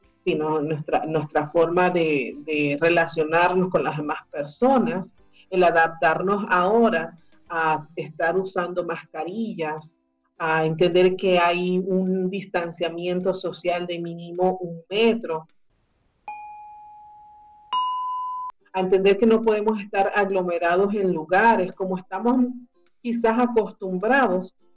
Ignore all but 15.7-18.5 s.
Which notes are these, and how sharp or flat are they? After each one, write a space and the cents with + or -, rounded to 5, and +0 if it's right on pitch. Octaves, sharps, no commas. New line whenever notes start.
G#5 +20
B5 +30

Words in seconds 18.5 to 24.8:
a entender que no podemos estar aglomerados en lugares como estamos quizás acostumbrados,